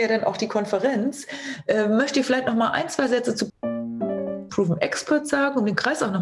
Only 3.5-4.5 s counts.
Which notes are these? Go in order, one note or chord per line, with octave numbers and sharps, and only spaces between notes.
A#2 D5
G3 C#4 E5
D5
C#5
D5